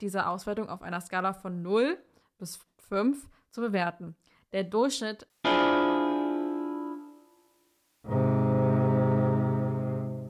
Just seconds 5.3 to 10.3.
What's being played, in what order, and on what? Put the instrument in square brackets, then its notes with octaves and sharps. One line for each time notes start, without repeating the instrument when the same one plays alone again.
[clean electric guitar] D4 E4 F4 G#4 C5 D5
[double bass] G#2 C3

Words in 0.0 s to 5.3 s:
dieser Auswertung auf einer Skala von 0 bis 5 zu bewerten. Der Durchschnitt